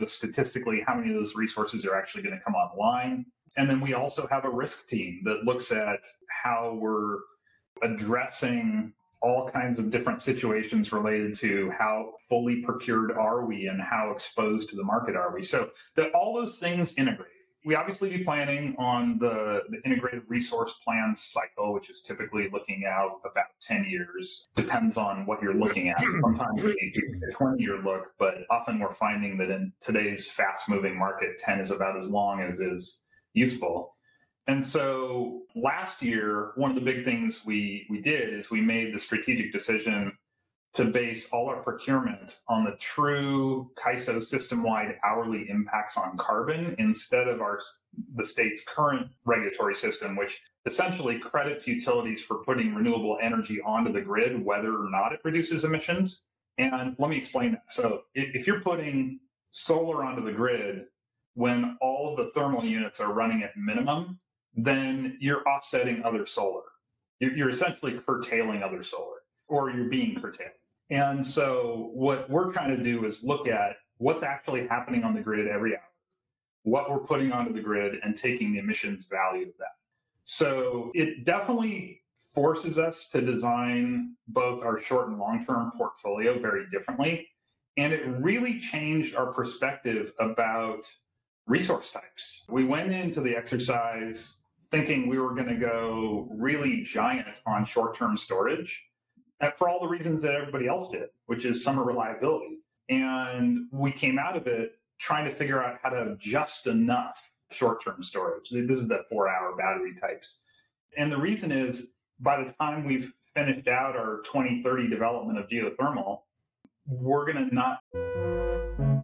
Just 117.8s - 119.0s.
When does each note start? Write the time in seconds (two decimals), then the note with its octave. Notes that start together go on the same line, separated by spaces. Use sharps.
117.94 F2 B4
118.15 G2 F3
118.32 G#1
118.79 C#3 A3